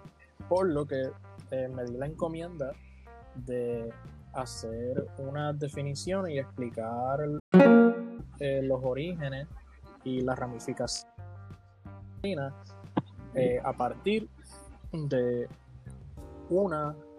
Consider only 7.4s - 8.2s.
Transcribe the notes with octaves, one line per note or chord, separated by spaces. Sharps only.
F#3
C#4
A#3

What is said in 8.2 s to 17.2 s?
eh, los orígenes y las ramificaciones eh, a partir de una